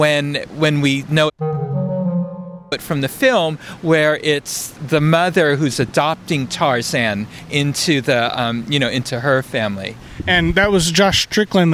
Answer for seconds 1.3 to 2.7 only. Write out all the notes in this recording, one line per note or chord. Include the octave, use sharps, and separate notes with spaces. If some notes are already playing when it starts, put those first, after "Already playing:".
D#3
D#3
C#3
F#3
F#3
F3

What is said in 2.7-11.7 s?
it from the film, where it's the mother who's adopting Tarzan into the um, you know into her family. and that was Josh Strickland